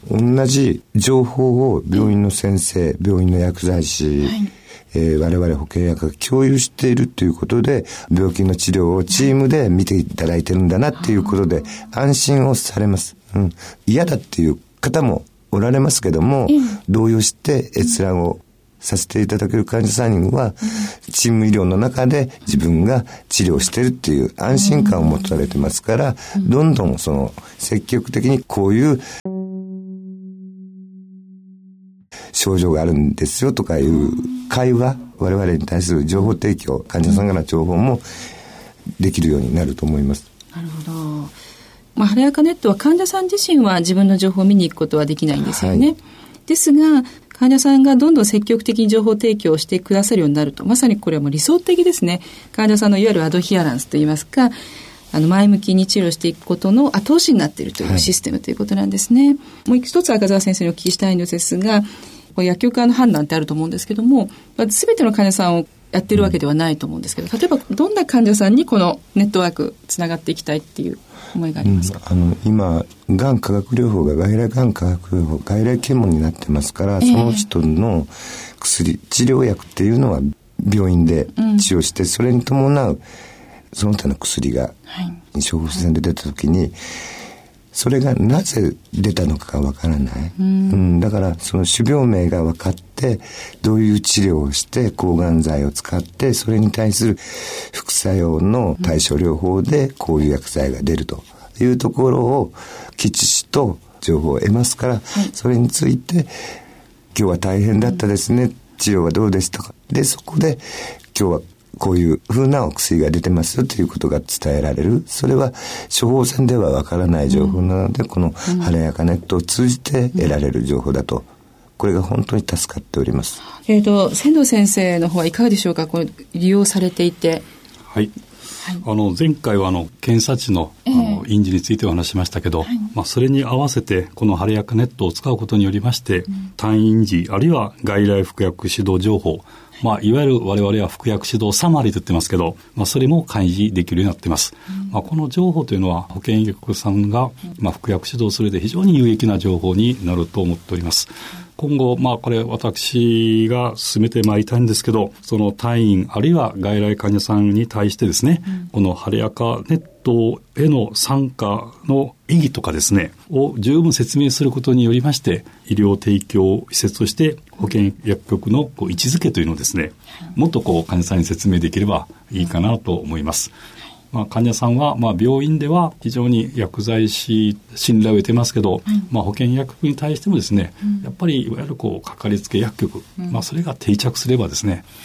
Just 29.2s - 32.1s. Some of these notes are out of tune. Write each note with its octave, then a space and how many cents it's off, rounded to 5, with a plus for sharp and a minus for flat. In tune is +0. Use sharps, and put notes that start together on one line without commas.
F#3 +35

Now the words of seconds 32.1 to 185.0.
症状があるんですよとかいう会話、我々に対する情報提供、患者さんからの情報もできるようになると思います。なるほど。まあ、晴れやかネットは患者さん自身は自分の情報を見に行くことはできないんですよね。はい、ですが、患者さんがどんどん積極的に情報提供してくださるようになると、まさにこれはもう理想的ですね。患者さんのいわゆるアドヒアランスといいますか、あの、前向きに治療していくことの後押しになっているというシステムということなんですね。はい、もう一つ赤澤先生にお聞きしたいのですが、薬局側の判断ってあると思うんですけども、すべての患者さんをやってるわけではないと思うんですけど、例えばどんな患者さんにこのネットワークつながっていきたいっていう思いがありますか、うん、あの今がん化学療法が外来がん化学療法外来検問になってますから、その人の薬治療薬っていうのは病院で治療して、うん、それに伴うその他の薬が処方箋で出た時に、それがなぜ出たのかがわからない。うん、だから、その種病名が分かって、どういう治療をして、抗がん剤を使って、それに対する副作用の対処療法で、こういう薬剤が出ると。いうところを、基地と情報を得ますから、はい、それについて、今日は大変だったですね、治療はどうでしたか。で、そこで、今日はこういう風なお薬が出てますよということが伝えられる。それは処方箋ではわからない情報なので、うん、この晴れやかネットを通じて得られる情報だと。これが本当に助かっております。えっ、ー、と、千藤先生の方はいかがでしょうか？これ利用されていて。はい。あの前回はあの検査値の,、あの印字についてお話しましたけど、はい、まあ、それに合わせてこの晴れやかネットを使うことによりまして、うん、単印字あるいは外来服薬指導情報まあ、いわゆる我々は服薬指導サマリーと言ってますけど、まあ、それも開示できるようになっています。うん、まあ、この情報というのは、保健医局さんが、まあ、服薬指導するで非常に有益な情報になると思っております。今後、まあこれ私が進めてまいりたいんですけど、その隊員あるいは外来患者さんに対してですね、うん、この晴れやかネットへの参加の意義とかですね、を十分説明することによりまして、医療提供施設として保健薬局のこう位置づけというのをですね、もっとこう患者さんに説明できればいいかなと思います。まあ、患者さんは、まあ、病院では非常に薬剤師信頼を得てますけど、まあ、保険薬局に対してもですね、うん、やっぱりいわゆるこうかかりつけ薬局、うん、まあ、それが定着すればですね、